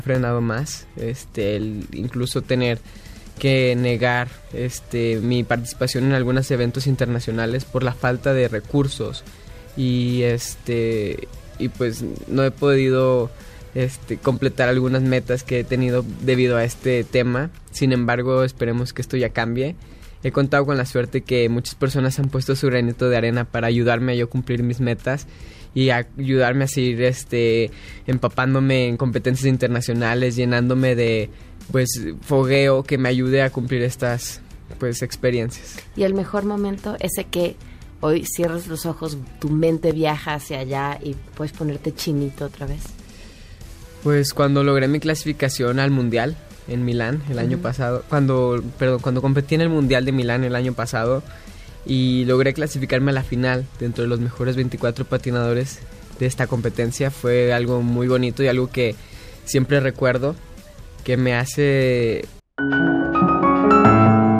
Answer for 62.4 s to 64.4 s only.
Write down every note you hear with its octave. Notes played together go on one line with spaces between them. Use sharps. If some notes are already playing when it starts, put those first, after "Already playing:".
C#3 F#6
F#6
E3
F#6
C#4
D#6
F#3
D#6
C#4 C#6
G#3
E6
A2 E6
A2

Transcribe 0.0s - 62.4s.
frenado más, este, el incluso tener negar este, mi participación en algunos eventos internacionales por la falta de recursos y este pues no he podido este, completar algunas metas que he tenido debido a este tema. Sin embargo, esperemos que esto ya cambie. He contado con la suerte que muchas personas han puesto su granito de arena para ayudarme a yo cumplir mis metas y ayudarme a seguir empapándome en competencias internacionales, llenándome de pues fogueo que me ayude a cumplir estas pues experiencias. Y el mejor momento ese que hoy cierras los ojos, tu mente viaja hacia allá y puedes ponerte chinito otra vez. Pues cuando logré mi clasificación al mundial en Milán el año pasado, cuando perdón, cuando competí en el mundial de Milán el año pasado, y logré clasificarme a la final dentro de los mejores 24 patinadores de esta competencia. Fue algo muy bonito y algo que siempre recuerdo, que me hace